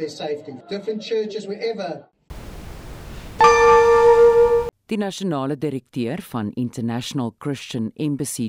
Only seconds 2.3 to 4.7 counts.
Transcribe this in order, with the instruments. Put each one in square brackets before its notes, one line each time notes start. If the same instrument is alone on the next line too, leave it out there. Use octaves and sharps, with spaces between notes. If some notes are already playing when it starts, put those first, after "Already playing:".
[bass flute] A#4 [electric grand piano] A5 D6